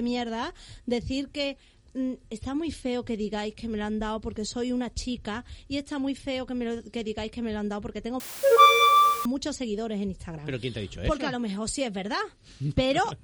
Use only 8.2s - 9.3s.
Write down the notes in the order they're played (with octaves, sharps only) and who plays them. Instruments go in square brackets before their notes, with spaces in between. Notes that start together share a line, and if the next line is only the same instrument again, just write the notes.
[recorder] C#5
A#4
D6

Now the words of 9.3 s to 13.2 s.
muchos seguidores en Instagram. ¿Pero quién te ha dicho eso? Porque a lo mejor sí es verdad, pero